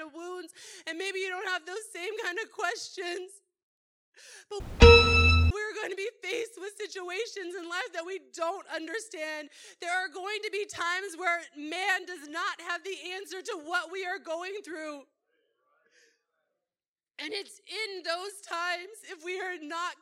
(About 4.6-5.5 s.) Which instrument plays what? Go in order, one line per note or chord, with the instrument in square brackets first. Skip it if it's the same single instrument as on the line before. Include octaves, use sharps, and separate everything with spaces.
[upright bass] E2 [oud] A#4 [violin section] E6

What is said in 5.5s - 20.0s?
we're going to be faced with situations in life that we don't understand. There are going to be times where man does not have the answer to what we are going through. And it's in those times, if we are not